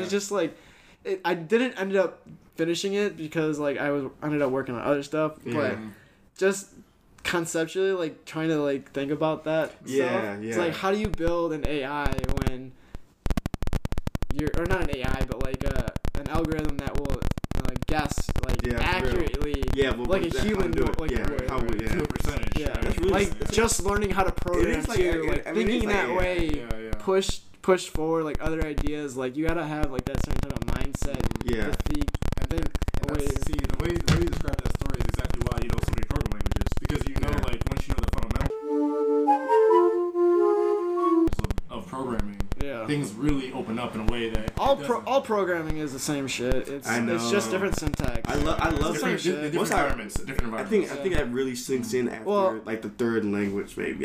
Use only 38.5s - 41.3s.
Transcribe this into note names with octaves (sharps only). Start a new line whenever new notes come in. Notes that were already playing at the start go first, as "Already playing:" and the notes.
Already playing: A4
D4
A4
D4
C5 G#5
A4 A#5
F4 B5
F4
F4
G#4
F4
F4
E4 C#6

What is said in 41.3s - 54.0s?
of, of programming, things really open up in a way that All pro- all programming is the same shit. It's I it's just different syntax. I love I love Same different, shit. different Once I- environments, different I environments. think I think that really sinks in after Well- like the third language maybe.